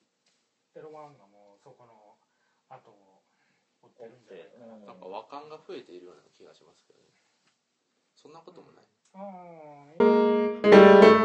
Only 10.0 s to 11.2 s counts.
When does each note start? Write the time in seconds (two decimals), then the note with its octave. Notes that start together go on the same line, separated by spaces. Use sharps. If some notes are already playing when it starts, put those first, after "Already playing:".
Already playing: G#3 A#3
10.64 G#3
10.72 G3 A3
11.02 A3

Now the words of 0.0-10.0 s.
んでエロ漫画もそこの後を追ってるんじゃないかな。うん。なんか和感が増えているような気がしますけどね。そんなこともない、うん。